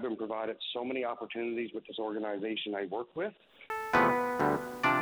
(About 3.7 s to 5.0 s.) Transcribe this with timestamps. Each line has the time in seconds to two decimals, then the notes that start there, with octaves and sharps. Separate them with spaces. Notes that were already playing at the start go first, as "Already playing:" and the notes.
Already playing: A4
3.93 E2 C3 F3 A3 B3 B4
4.40 D2 D3 G3
4.84 C3 F3 D4 D5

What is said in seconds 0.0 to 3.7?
been provided so many opportunities with this organization I work with.